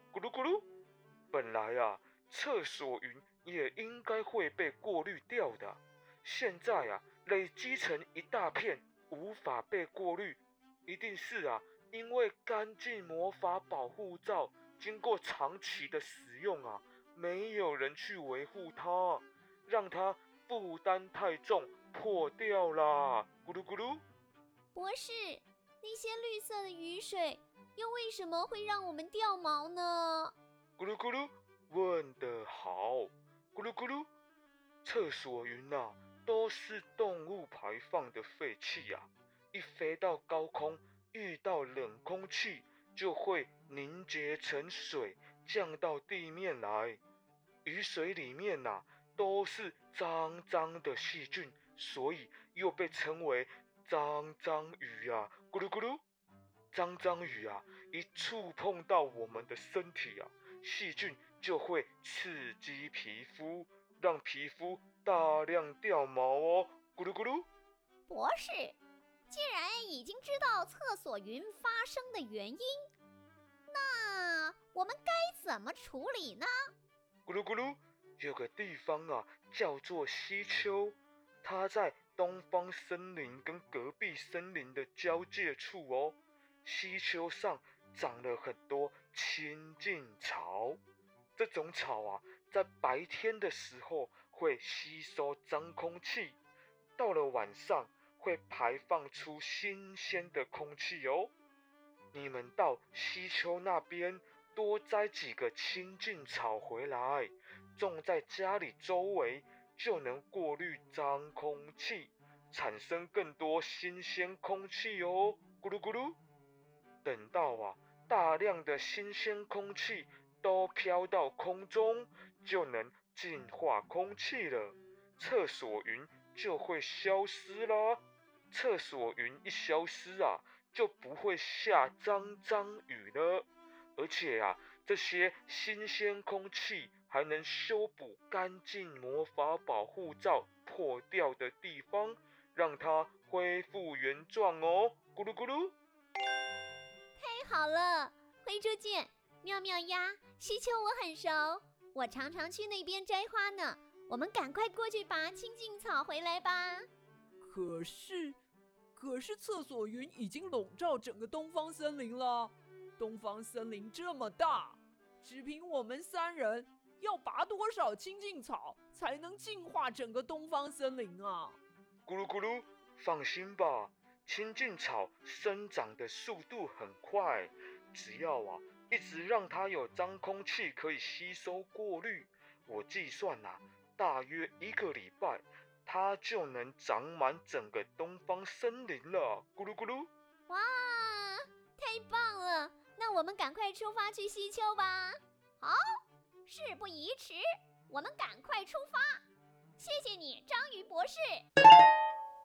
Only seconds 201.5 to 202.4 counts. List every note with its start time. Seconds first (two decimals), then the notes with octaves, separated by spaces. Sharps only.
201.57 C#5
201.64 A5
201.72 F5
201.79 D#5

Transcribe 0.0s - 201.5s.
咕噜咕噜。本来啊，厕所云也应该会被过滤掉的，现在啊，累积成一大片，无法被过滤，一定是啊，因为干净魔法保护罩经过长期的使用啊，没有人去维护它，让它。负担太重，破掉啦！咕噜咕噜。博士，那些绿色的雨水又为什么会让我们掉毛呢？咕噜咕噜，问得好！咕噜咕噜，厕所云呐、啊，都是动物排放的废气呀、啊，一飞到高空，遇到冷空气，就会凝结成水，降到地面来。雨水里面呐、啊。都是脏脏的细菌，所以又被称为脏脏鱼啊！咕噜咕噜，脏脏鱼啊！一触碰到我们的身体啊，细菌就会刺激皮肤，让皮肤大量掉毛哦！咕噜咕噜。博士，既然已经知道厕所云发生的原因，那我们该怎么处理呢？咕噜咕噜。有个地方啊，叫做西丘，它在东方森林跟隔壁森林的交界处哦。西丘上长了很多清净草，这种草啊，在白天的时候会吸收脏空气，到了晚上会排放出新鲜的空气哦。你们到西丘那边。多摘几个清净草回来，种在家里周围，就能过滤脏空气，产生更多新鲜空气哦。咕噜咕噜，等到啊，大量的新鲜空气都飘到空中，就能净化空气了，厕所云就会消失啦。厕所云一消失啊，就不会下脏脏雨了。而且啊，这些新鲜空气还能修补干净魔法保护罩破掉的地方，让它恢复原状哦！咕噜咕噜。太好了，灰猪见，妙妙鸭，西丘我很熟，我常常去那边摘花呢。我们赶快过去拔清净草回来吧。可是，可是厕所云已经笼罩整个东方森林了。东方森林这么大，只凭我们三人要拔多少清净草才能净化整个东方森林啊？咕噜咕噜，放心吧，清净草生长的速度很快，只要啊一直让它有脏空气可以吸收过滤，我计算呐、啊，大约一个礼拜，它就能长满整个东方森林了。咕噜咕噜，哇，太棒了！那我们赶快出发去西丘吧。好，事不宜迟，我们赶快出发。谢谢你，章鱼博士。